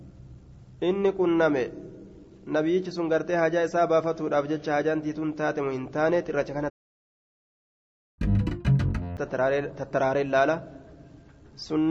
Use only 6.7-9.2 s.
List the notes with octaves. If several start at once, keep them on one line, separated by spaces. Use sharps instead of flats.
G#1 G2
E3 C4
E4 F4
C#3 F#3
F#1 A3
F2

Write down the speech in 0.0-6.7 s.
إني كنمي nabiyyichi sun gartee hajaa isaa baafatuudhaaf jecha hajaan tiituun taate mu hin taane xirracha kana